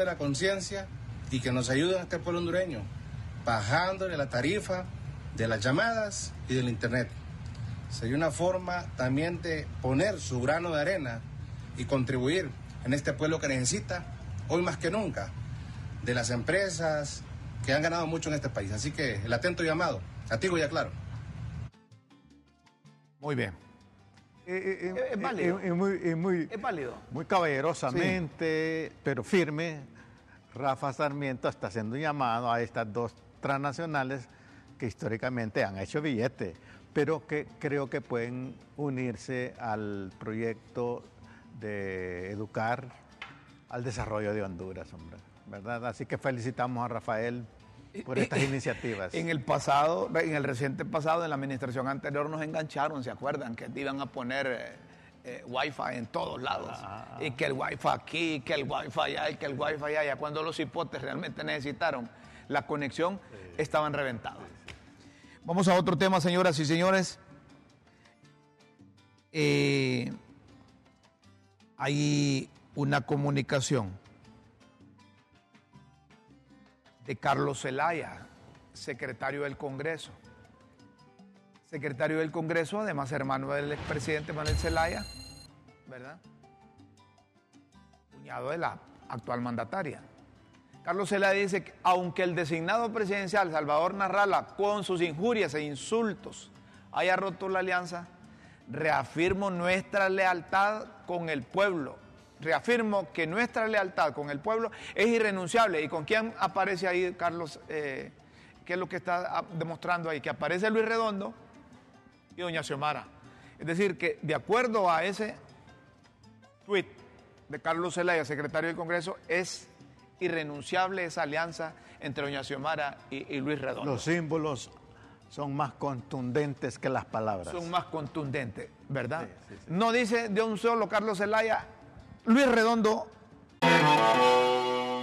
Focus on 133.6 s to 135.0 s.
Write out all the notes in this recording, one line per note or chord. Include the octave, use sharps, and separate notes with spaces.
E2 E3
D3
A2
B2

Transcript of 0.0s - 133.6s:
de la conciencia y que nos ayuden a este pueblo hondureño, bajándole la tarifa de las llamadas y del internet. Sería una forma también de poner su grano de arena y contribuir en este pueblo que necesita, hoy más que nunca, de las empresas que han ganado mucho en este país. Así que el atento llamado, a Tigo y a Claro. Muy bien. Eh, eh, eh, Es- es válido. eh, eh, muy, eh, muy, Es válido. muy caballerosamente, pero firme, Rafa Sarmiento está haciendo un llamado a estas dos transnacionales que históricamente han hecho billete, pero que creo que pueden unirse al proyecto de educar al desarrollo de Honduras, hombre, ¿verdad? Así que felicitamos a Rafael por estas iniciativas. En el pasado, en el reciente pasado, en la administración anterior nos engancharon, ¿se acuerdan? Que iban a poner eh, eh, wifi en todos lados. Y que el wifi aquí, que el wifi allá, y que el wifi allá. Ya cuando los hipotes realmente necesitaron la conexión, estaban reventados. Vamos a otro tema, señoras y señores. Eh, hay una comunicación de Carlos Zelaya, secretario del Congreso. Secretario del Congreso, además hermano del expresidente Manuel Zelaya, ¿verdad? Cuñado de la actual mandataria. Carlos Zelaya dice que aunque el designado presidencial Salvador Narrala con sus injurias e insultos haya roto la alianza, reafirmo nuestra lealtad con el pueblo. Reafirmo que nuestra lealtad con el pueblo es irrenunciable. ¿Y con quién aparece ahí, Carlos? Eh, ¿Qué es lo que está demostrando ahí? Que aparece Luis Redondo y doña Xiomara. Es decir, que de acuerdo a ese tuit de Carlos Zelaya, secretario del Congreso, es irrenunciable esa alianza entre doña Xiomara y, y Luis Redondo. Los símbolos son más contundentes que las palabras. son más contundentes, ¿verdad? Sí, sí, sí. No dice de un solo Carlos Zelaya, Luis Redondo,